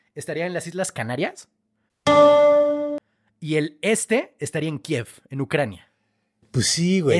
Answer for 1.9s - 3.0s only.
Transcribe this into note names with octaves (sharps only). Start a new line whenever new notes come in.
D4